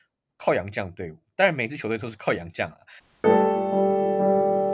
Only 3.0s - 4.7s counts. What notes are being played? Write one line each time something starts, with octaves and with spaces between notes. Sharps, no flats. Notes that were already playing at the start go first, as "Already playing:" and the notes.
G3 A3 A4
G3
G3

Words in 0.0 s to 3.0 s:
靠洋将队伍。当然，每支球队都是靠洋将啊，